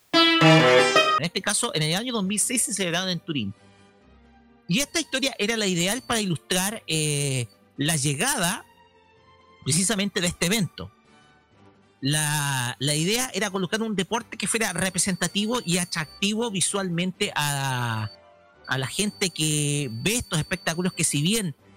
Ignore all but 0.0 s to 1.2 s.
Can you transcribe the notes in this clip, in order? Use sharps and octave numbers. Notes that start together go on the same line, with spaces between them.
E4
D#3
B2
G4
D#5